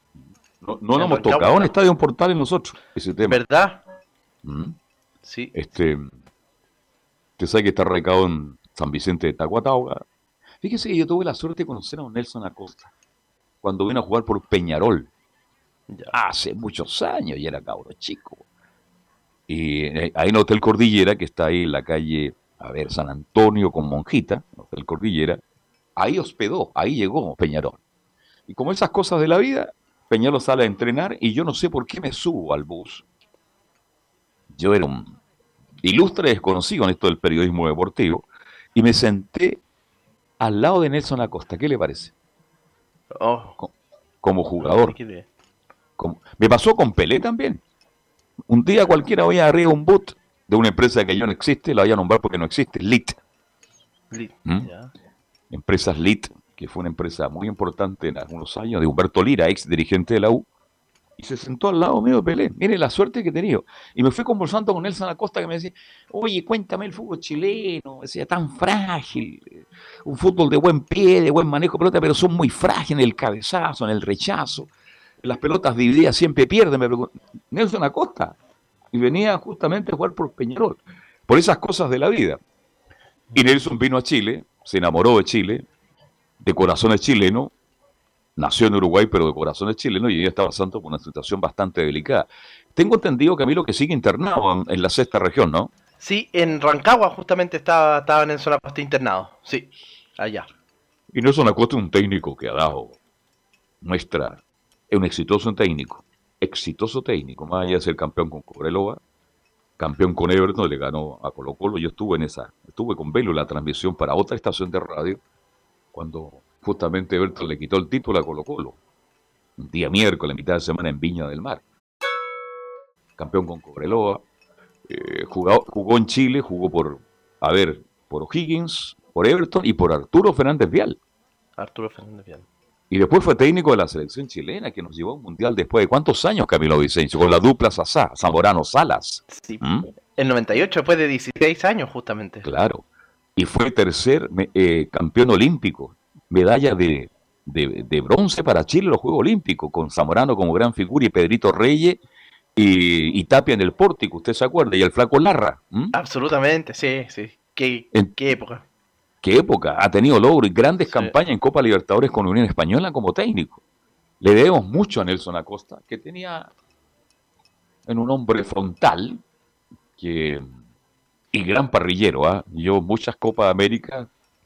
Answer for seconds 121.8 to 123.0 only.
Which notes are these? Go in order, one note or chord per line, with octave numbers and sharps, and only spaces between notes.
B4 C#5 E6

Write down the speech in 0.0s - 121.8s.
No, no lo hemos tocado en Estadio Portal en nosotros, ese tema. ¿Verdad? ¿Mm? Sí. Este, usted sabe que está recado en San Vicente de Tacuatauga. Fíjese que yo tuve la suerte de conocer a Nelson Acosta cuando vino a jugar por Peñarol. Hace muchos años y era cabro chico. Y eh, ahí en Hotel Cordillera, que está ahí en la calle, a ver, San Antonio con Monjita, Hotel Cordillera, ahí hospedó, ahí llegó Peñarol. Y como esas cosas de la vida, Peñarol sale a entrenar y yo no sé por qué me subo al bus. Yo era un ilustre desconocido en esto del periodismo deportivo y me senté al lado de Nelson Acosta. ¿Qué le parece? Oh. Como, jugador. me pasó con Pelé también. Un día cualquiera voy a arriba un boot de una empresa que ya no existe, la voy a nombrar porque no existe, LIT. LIT, ¿Mm? Empresas LIT, que fue una empresa muy importante en algunos años, de Humberto Lira, ex dirigente de la U, y se sentó al lado mío de Pelé. Mire la suerte que he tenido. Y me fui conversando con Nelson Acosta que me decía, oye, cuéntame el fútbol chileno, decía, tan frágil, un fútbol de buen pie, de buen manejo de pelota, pero son muy frágiles en el cabezazo, en el rechazo las pelotas divididas siempre pierden, me Nelson Acosta, y venía justamente a jugar por Peñarol, por esas cosas de la vida. Y Nelson vino a Chile, se enamoró de Chile, de corazón es chileno, nació en Uruguay, pero de corazón es chileno, y ella está pasando por una situación bastante delicada. Tengo entendido, que a mí lo que sigue internado en, la sexta región, ¿no? Sí, en Rancagua justamente estaba, estaba en Nelson Acosta internado, sí, allá. Y Nelson Acosta es un técnico que ha dado muestra es un exitoso técnico, exitoso técnico, más allá de ser campeón con Cobreloa, campeón con Everton, le ganó a Colo Colo, yo estuve en esa, estuve con Velo en la transmisión para otra estación de radio, cuando justamente Everton le quitó el título a Colo Colo, un día miércoles, mitad de semana en Viña del Mar,